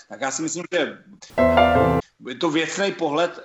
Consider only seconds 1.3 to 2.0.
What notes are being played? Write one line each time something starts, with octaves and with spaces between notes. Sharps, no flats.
E2 C5 E5
D5 F5
C3 A4 C5
E3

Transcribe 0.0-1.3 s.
Tak já si myslím, že